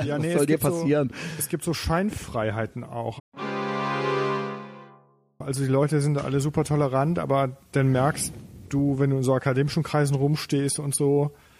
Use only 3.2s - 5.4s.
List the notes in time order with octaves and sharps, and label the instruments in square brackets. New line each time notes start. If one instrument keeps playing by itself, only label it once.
[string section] C#3 G#3 F4 G4 B4 C5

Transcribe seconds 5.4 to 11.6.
Also die Leute sind alle super tolerant, aber dann merkst du, wenn du in so akademischen Kreisen rumstehst und so,